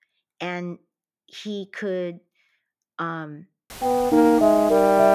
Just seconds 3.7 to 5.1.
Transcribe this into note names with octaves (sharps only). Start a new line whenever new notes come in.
B3 G5
A#3 D#4
G#3 E5
G3 A#4
E5